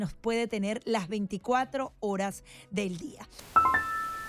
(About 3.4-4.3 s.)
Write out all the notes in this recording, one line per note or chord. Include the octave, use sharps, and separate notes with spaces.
E6
C6
A6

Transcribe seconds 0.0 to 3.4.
nos puede tener las 24 horas del día.